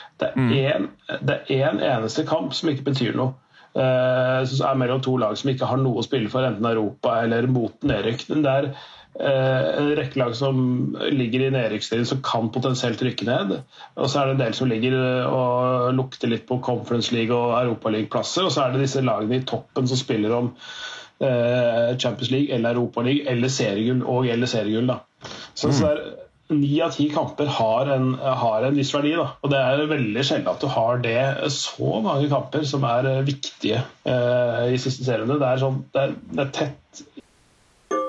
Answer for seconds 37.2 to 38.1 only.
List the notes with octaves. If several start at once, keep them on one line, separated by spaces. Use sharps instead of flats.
D#4 G4 C5 D6